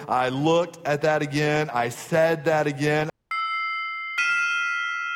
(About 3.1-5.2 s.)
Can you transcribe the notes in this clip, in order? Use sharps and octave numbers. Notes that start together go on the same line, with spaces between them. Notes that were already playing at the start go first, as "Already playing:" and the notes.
E6 C7
F6 B6 D#7 E7